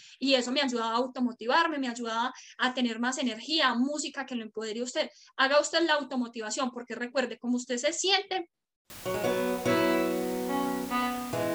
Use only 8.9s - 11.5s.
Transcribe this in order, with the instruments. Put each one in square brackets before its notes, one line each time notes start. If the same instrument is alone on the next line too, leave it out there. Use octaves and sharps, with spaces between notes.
[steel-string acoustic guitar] F#3
G#3
F#3 B3
[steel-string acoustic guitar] F#3 B3 [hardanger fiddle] E4
[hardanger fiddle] C#4
B3
[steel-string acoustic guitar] E3 G#3